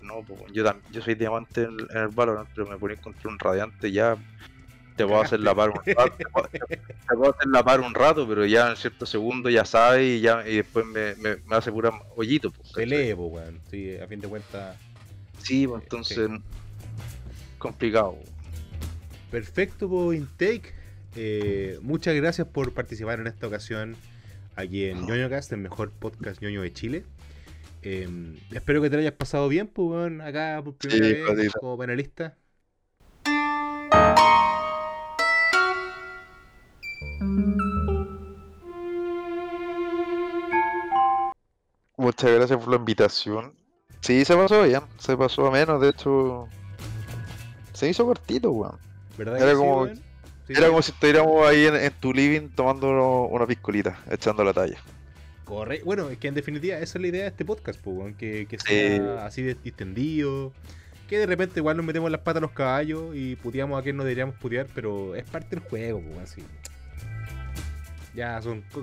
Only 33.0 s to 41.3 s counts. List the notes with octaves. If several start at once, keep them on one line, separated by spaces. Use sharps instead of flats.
D4
D#1 D#5
D#5 A#5 C6 C#6
E5
F#4 F6
D7
D2
G3
G#3
E6
D#2
G4
F4
A5 G#6 C#7
G5 C6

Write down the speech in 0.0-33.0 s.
No, pues, yo, yo soy diamante en, el Valorant, pero me pones contra un Radiante ya. Te puedo hacer la par un rato, te puedo, hacer la par un rato, pero ya en cierto segundo ya sabes y ya y después me, me, hace pura hoyito. Pues, Pelee, pues, weón. Sí, a fin de cuentas. Sí, pues entonces. Complicado. Perfecto, pues, intake. Eh, muchas gracias por participar en esta ocasión aquí en ñoñocast, el mejor podcast ñoño de Chile. Em, espero que te lo hayas pasado bien, pues, acá por primera vez como panelista.